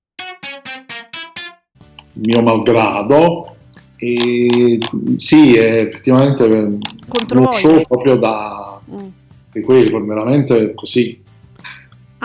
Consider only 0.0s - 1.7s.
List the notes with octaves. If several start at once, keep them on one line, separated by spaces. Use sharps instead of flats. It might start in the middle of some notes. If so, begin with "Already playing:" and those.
F#4
C#4
C4
A#3
E4
F4